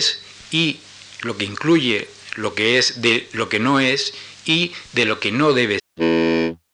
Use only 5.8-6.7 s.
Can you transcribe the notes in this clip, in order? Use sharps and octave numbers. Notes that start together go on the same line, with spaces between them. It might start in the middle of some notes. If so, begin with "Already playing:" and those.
E2